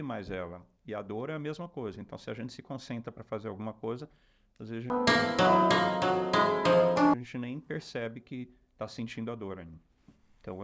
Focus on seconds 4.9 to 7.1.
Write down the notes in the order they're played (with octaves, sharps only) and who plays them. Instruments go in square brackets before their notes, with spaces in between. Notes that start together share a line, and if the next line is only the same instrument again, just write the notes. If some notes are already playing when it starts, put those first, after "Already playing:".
Already playing: [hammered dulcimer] A3 C4 [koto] B3
[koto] A#3 [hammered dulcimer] E4
[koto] F#3 [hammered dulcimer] D#4
[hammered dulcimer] E4
D#4
[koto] A#3 [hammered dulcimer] F4
[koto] F#3
[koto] G#3 [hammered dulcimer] E4
[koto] F3 [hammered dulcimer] D#4
[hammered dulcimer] C#4 [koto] D4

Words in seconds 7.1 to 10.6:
a gente nem percebe que está sentindo a dor ainda. Então,